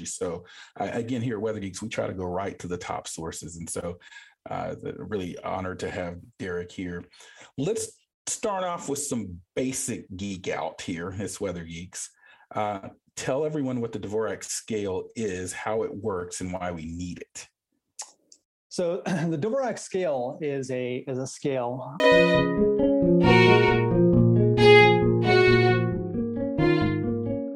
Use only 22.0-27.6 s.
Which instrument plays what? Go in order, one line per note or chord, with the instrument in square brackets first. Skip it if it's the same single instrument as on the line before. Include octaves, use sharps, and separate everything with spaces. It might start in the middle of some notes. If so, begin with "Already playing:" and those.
Already playing: [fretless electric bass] C#4 [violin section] B4 D#5
[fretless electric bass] F3
C#3
G#3
C#4
F3
[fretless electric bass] A#2 [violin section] F#4 A#4
[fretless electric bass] G#3
A#2
F3
A#2
G#3
[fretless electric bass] A#2 [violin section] G#4
[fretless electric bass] F3
A#2
[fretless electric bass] G#3 [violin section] F#4
[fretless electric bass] A#2
F3
G#2
A#3
C#4
[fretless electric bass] D#3 [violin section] F4
[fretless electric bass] G#2
A#3
C#4